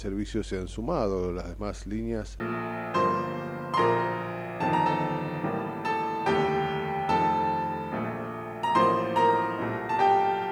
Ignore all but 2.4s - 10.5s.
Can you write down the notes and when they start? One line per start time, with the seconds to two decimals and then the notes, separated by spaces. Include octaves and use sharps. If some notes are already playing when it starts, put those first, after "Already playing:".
Already playing: A#1 A#2 A3
2.94 G1 G2 F3 A#3 C5 C6
3.74 C6
3.77 A#1 A#2 F3 A#4 A#5
4.60 G1 F2 D#3 A5
4.73 A#5
4.86 A4 A5
5.43 A1 A2 G3 A#3
5.85 A4 A5
6.26 F1 D#2 D3 A3 G4 G5
7.09 F1 F2 D#3 A4 A5
7.92 A#1 A#2 A3
8.63 A#5
8.75 A1 A2 F3 A#3 C5 C6
9.16 A#4 A#5
9.58 C2 A#2 A3
9.89 A5
9.99 G4 G5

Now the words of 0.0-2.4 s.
servicio se han sumado, las demás líneas,